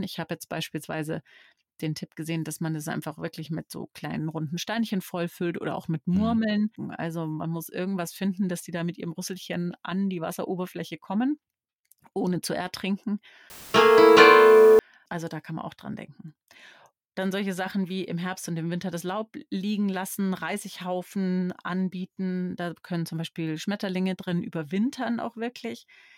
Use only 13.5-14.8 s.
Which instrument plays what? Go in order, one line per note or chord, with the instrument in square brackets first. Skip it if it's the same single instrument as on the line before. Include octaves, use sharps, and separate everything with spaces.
[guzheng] A3 A#3 G#4
E4
A3 B3 F4 C5 D5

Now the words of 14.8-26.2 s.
Also da kann man auch dran denken. Dann solche Sachen wie im Herbst und im Winter das Laub liegen lassen, Reisighaufen anbieten. Da können zum Beispiel Schmetterlinge drin überwintern auch wirklich.